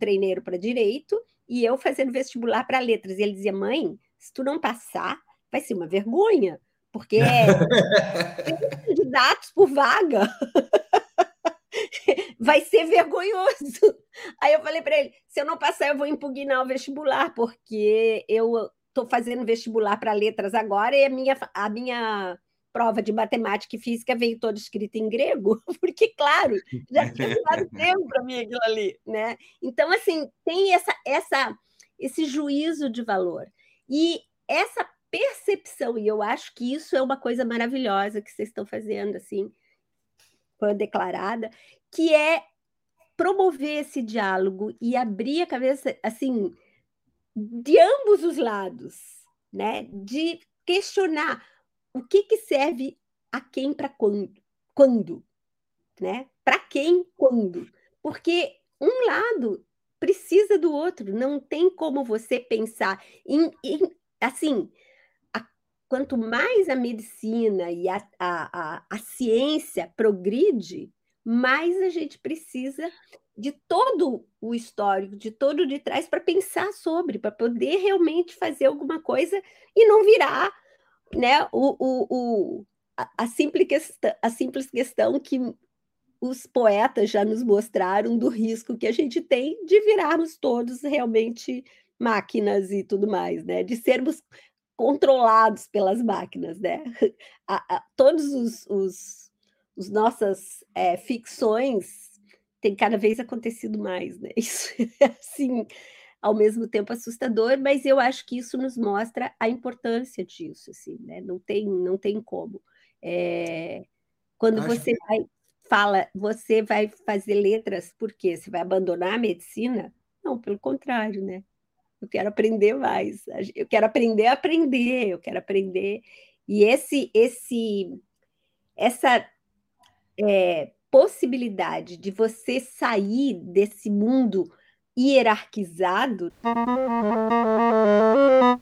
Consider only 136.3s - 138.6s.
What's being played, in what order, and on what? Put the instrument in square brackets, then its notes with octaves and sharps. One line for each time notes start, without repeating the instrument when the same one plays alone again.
[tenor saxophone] A#3
A#3
B3
C4
A#3
G#3
A#3
A3
A#3
A3
A#3
A3
G#3
A3
C#4
C4
B3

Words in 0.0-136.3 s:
treineiro para direito e eu fazendo vestibular para letras. E ele dizia: "Mãe, se tu não passar, vai ser uma vergonha, porque é candidatos por vaga. vai ser vergonhoso. Aí eu falei para ele: se eu não passar, eu vou impugnar o vestibular, porque eu estou fazendo vestibular para letras agora e a minha, a minha prova de matemática e física veio toda escrita em grego, porque, claro, já tinha dado tempo para mim aquilo ali, né? Então, assim, tem essa, essa, esse juízo de valor. E essa percepção, e eu acho que isso é uma coisa maravilhosa que vocês estão fazendo, assim, foi declarada, que é promover esse diálogo e abrir a cabeça, assim, de ambos os lados, né? De questionar o que, que serve a quem para quando, quando, né? Para quem quando? Porque um lado precisa do outro, não tem como você pensar em, em assim, quanto mais a medicina e a, a, a, a ciência progride, mais a gente precisa de todo o histórico, de todo de trás para pensar sobre, para poder realmente fazer alguma coisa e não virar né, o, o, o, a, a, simples questão, a simples questão que os poetas já nos mostraram do risco que a gente tem de virarmos todos realmente máquinas e tudo mais, né? De sermos controlados pelas máquinas, né? A, a, todos os, os, os nossas é, ficções têm cada vez acontecido mais, né? Isso é assim, ao mesmo tempo assustador, mas eu acho que isso nos mostra a importância disso, assim, né? Não tem, não tem como. É, quando acho você que... vai fala, você vai fazer letras porque você vai abandonar a medicina? Não, pelo contrário, né? Eu quero aprender mais. Eu quero aprender a aprender, eu quero aprender. E esse, esse, essa é, possibilidade de você sair desse mundo hierarquizado,